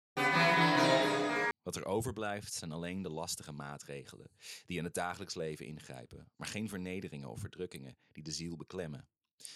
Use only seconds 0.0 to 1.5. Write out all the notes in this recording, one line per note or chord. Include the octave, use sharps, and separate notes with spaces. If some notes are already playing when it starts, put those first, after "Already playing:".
C#3 B3 G4
E3 F#3 B3
D3 E3
C3 D#4 A#4
G2 G#4
A#3